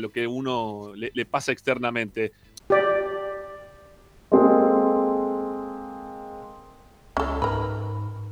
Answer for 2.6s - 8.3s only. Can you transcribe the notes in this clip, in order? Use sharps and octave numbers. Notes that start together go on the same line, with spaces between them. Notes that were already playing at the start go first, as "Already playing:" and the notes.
G4 D5
G#3 A#3 C4 G#4 A4
C#2 C#4 A4
G#2 A#4 B4